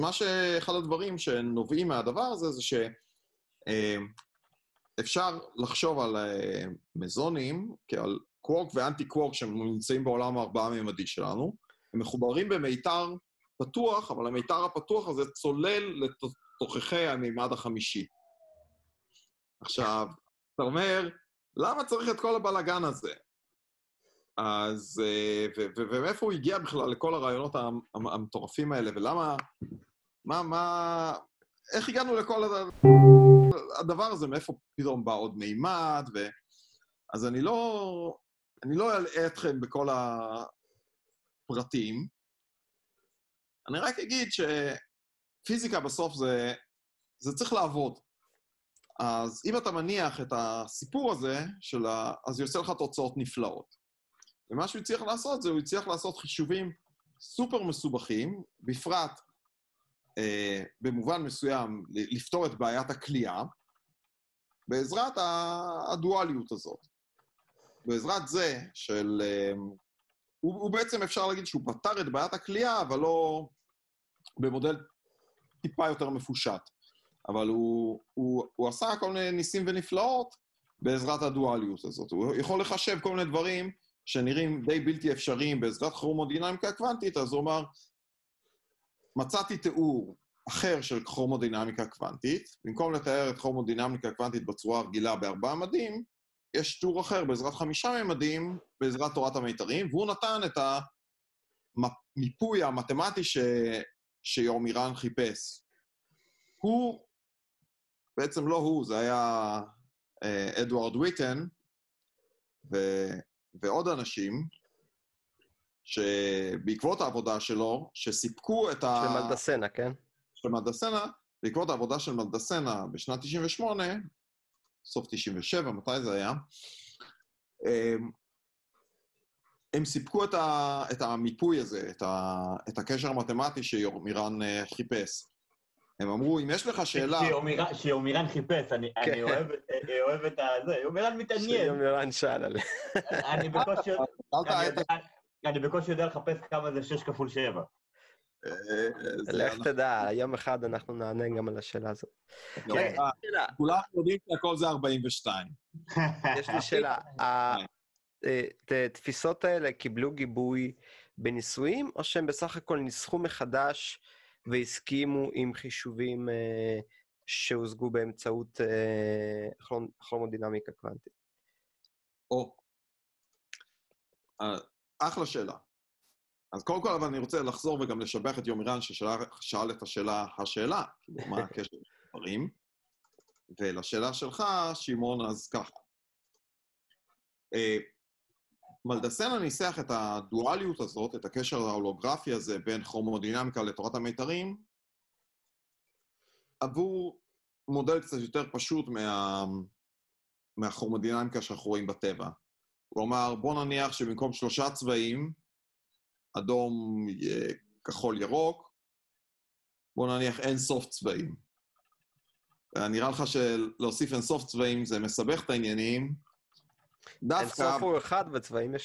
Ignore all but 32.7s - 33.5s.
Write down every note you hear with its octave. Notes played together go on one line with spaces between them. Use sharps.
C#3 G4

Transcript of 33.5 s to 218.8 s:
הדבר הזה, מאיפה פתאום בא עוד מימד, ו... אז אני לא, אני לא אלאה אתכם בכל הפרטים, אני רק אגיד שפיזיקה בסוף זה, זה צריך לעבוד. אז אם אתה מניח את הסיפור הזה, של ה... אז יוצא לך תוצאות נפלאות. ומה שהוא הצליח לעשות זה, הוא הצליח לעשות חישובים סופר מסובכים, בפרט אה, במובן מסוים לפתור את בעיית הכליאה, בעזרת הדואליות הזאת. בעזרת זה של... אה, הוא, הוא בעצם, אפשר להגיד שהוא פתר את בעיית הכליאה, אבל לא במודל טיפה יותר מפושט. אבל הוא, הוא, הוא עשה כל מיני ניסים ונפלאות בעזרת הדואליות הזאת. הוא יכול לחשב כל מיני דברים שנראים די בלתי אפשריים בעזרת כרומודינמיקה קוונטית, אז הוא אמר, מצאתי תיאור אחר של כרומודינמיקה קוונטית, במקום לתאר את כרומודינמיקה קוונטית בצורה הרגילה בארבעה מדים, יש תיאור אחר בעזרת חמישה ממדים, בעזרת תורת המיתרים, והוא נתן את המיפוי המתמטי ש... שיורמירן חיפש. הוא, בעצם לא הוא, זה היה אה, אדוארד ויטן ו... ועוד אנשים, שבעקבות העבודה שלו, שסיפקו את ה... של מלדסנה, כן? של מלדסנה, בעקבות העבודה של מלדסנה בשנת 98, סוף 97, מתי זה היה? הם, הם סיפקו את, ה, את המיפוי הזה, את, ה, את הקשר המתמטי שיורמירן אה, חיפש. הם אמרו, אם יש לך שאלה... שיורמירן חיפש, אני, כן. אני אוהב, אה, את זה, יורמירן מתעניין. שיורמירן שאל עליה. אני בקושי יודע לחפש כמה זה 6 כפול 7. לך תדע, יום אחד אנחנו נענה גם על השאלה הזאת. כן, כולם יודעים שהכל זה 42. יש לי שאלה, התפיסות האלה קיבלו גיבוי בניסויים, או שהם בסך הכל ניסחו מחדש והסכימו עם חישובים אה, שהושגו באמצעות אה, כרומודינמיקה קוונטית? או, אחלה שאלה. אז קודם כל, אבל אני רוצה לחזור וגם לשבח את יומירן ששאל את השאלה, השאלה, כאילו, מה הקשר לדברים. ולשאלה שלך, שמעון, אז ככה. אה, מלדסנה ניסח את הדואליות הזאת, את הקשר ההולוגרפי הזה בין כרומודינמיקה לתורת המיתרים, עבור מודל קצת יותר פשוט מה... מהכרומודינמיקה שאנחנו רואים בטבע. אמר, בוא נניח שבמקום שלושה צבעים, אדום, כחול, ירוק, בוא נניח אין סוף צבעים. נראה לך שלהוסיף אין סוף צבעים זה מסבך את העניינים. דווקא... אין סוף הוא אחד וצבעים יש